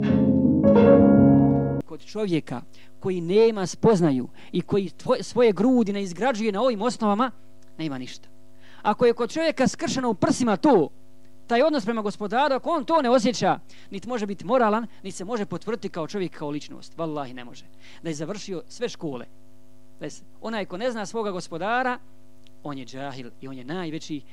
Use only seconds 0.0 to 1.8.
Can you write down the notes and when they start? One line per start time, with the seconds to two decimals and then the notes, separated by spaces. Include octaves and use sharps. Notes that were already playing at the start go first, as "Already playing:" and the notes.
Already playing: C#3 G#3
0.09 F2
0.27 F2
0.44 D#3
0.63 G#3 C#5
0.75 A#4
0.81 C#2
0.86 C#5
0.99 C#2
1.17 C#3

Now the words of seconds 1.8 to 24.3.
kod čovjeka koji nema spoznaju i koji tvoj, svoje grudi ne izgrađuje na ovim osnovama, nema ništa. Ako je kod čovjeka skršeno u prsima to, taj odnos prema gospodaru, ako on to ne osjeća, niti može biti moralan, niti se može potvrditi kao čovjek, kao ličnost. Wallahi, ne može. Da je završio sve škole. Da je, onaj ko ne zna svoga gospodara, on je džahil i on je najveći,